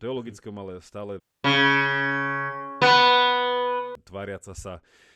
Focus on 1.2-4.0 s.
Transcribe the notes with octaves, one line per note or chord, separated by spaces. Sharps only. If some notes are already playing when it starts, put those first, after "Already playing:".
C#3
B3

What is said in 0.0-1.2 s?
teologickom, ale stále